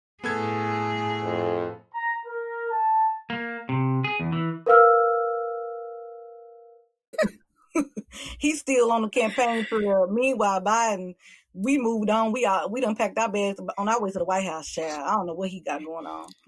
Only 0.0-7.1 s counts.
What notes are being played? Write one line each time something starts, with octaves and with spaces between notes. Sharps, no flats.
A2 B3 G#4 A4 G#6
F2
A#5
A#4
A5
A#3
C3
G#4
E2
E3
A#4 B4 F5 E6 F6